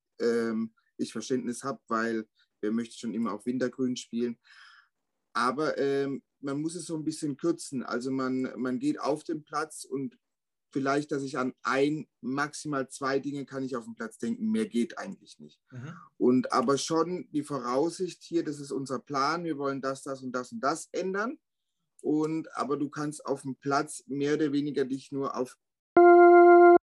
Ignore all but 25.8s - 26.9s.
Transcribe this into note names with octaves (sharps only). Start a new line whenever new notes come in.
F4